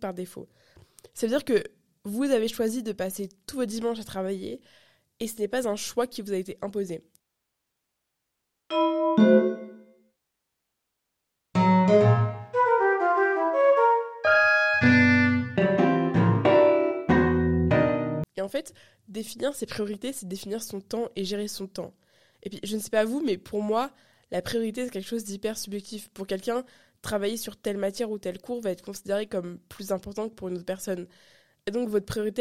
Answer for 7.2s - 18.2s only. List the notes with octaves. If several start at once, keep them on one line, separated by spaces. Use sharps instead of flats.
E4 D#5 B5
A3 F#4 C5
F#3
G#3
A#2
B4
A#4
G4
F4
G4
E4
C#5
A#4
D#5 G#5 F6
G2 B2 B3 D4
F#3 G3
E3 C4 F4 G4
A2 C#3 E3 F3 A3 A#3
D4 E4 F#4 G4 A#4 D5
E2 B3 F#4 C5 A#5
B2 D#3 D4 A#4 D#5